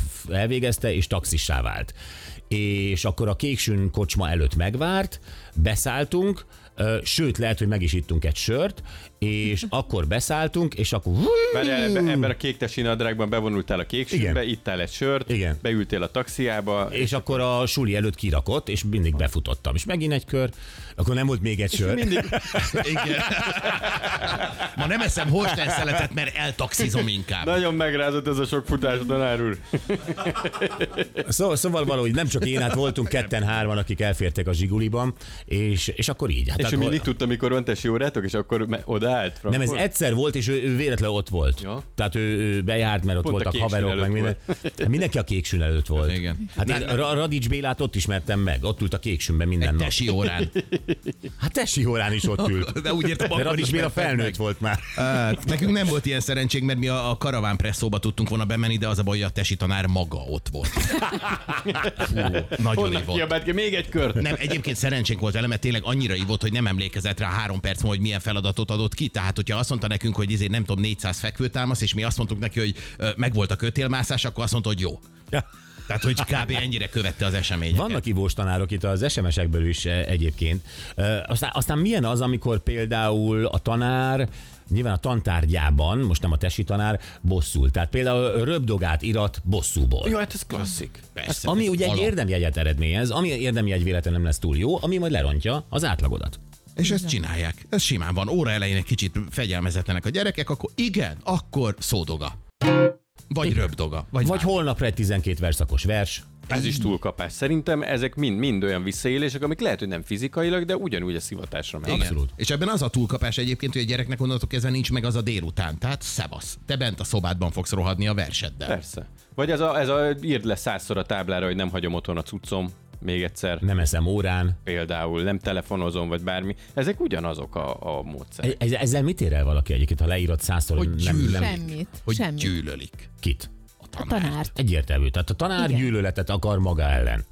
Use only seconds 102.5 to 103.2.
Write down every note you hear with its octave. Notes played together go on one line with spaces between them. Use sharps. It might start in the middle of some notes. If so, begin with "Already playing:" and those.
C#3 F3 D#4